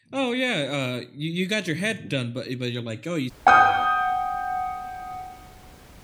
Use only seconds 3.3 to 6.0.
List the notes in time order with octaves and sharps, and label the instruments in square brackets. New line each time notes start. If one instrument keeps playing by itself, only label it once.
[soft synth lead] F#5 [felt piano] G5 D#6 G6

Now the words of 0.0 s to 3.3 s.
oh yeah, uh, you, you got your head done, but but you're like, oh, you